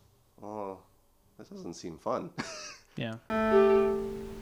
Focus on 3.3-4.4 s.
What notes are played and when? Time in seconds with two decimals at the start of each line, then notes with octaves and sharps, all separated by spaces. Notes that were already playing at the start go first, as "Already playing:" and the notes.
Already playing: A3
3.52 G4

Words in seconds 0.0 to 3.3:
well, that doesn't seem fun. yeah.